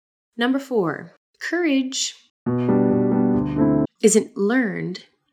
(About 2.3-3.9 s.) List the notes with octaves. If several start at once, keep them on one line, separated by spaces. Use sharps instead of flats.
B2
G3 B3 D4
B2
G3 B3 D4
D2
D3 A3 C4 E4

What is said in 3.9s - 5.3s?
isn't learned,